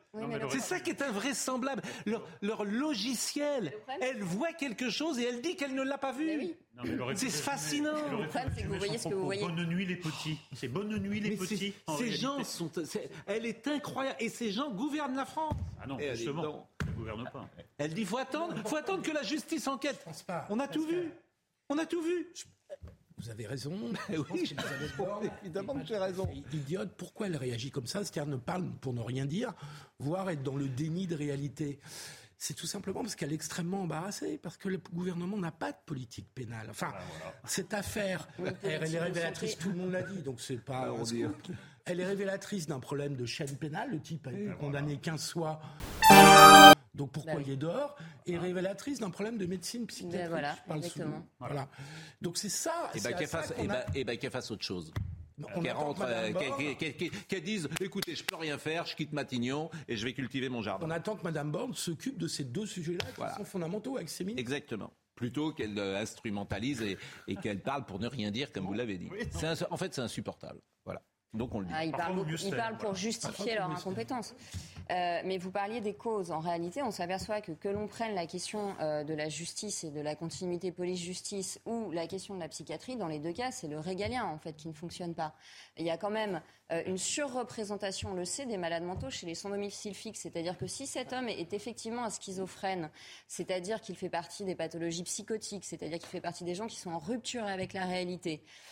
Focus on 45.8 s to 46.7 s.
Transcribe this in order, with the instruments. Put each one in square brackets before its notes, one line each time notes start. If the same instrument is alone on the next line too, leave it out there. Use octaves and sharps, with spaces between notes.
[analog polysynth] A5
D#3 G3 D4 G5
D#6
G6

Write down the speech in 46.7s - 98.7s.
donc pourquoi Bah il est dehors, et révélatrice d'un problème de médecine psychiatrique. Ben voilà, Je parle sous- exactement. Voilà. Donc c'est ça. Et qu'elle fasse, a- ben, eh ben, qu'elle fasse autre chose. On Qu'elle attend rentre, que Madame euh, qu'elle- Borne- qu'elle- qu'elle- qu'elle dise, écoutez, je peux rien faire, je quitte Matignon et je vais cultiver mon jardin. On attend que Madame Borne s'occupe de ces deux sujets-là qui Voilà. sont fondamentaux avec ses ministres. Exactement. Plutôt qu'elle euh, instrumentalise et, et qu'elle parle pour ne rien dire, comme vous l'avez dit. En fait, c'est insupportable. Voilà. Donc on le dit. Ah, ils parlent, beaucoup- ils parlent pour justifier leur incompétence. Euh, mais vous parliez des causes. En réalité, on s'aperçoit que que l'on prenne la question euh, de la justice et de la continuité police-justice ou la question de la psychiatrie, dans les deux cas, c'est le régalien en fait qui ne fonctionne pas. Il y a quand même euh, une surreprésentation, on le sait, des malades mentaux chez les sans domicile. C'est-à-dire que si cet homme est effectivement un schizophrène, c'est-à-dire qu'il fait partie des pathologies psychotiques, c'est-à-dire qu'il fait partie des gens qui sont en rupture avec la réalité,